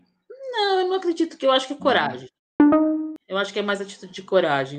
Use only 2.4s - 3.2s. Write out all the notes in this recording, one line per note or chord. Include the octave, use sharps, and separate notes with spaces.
D4
D#4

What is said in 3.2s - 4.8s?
Eu acho que é mais atitude de coragem.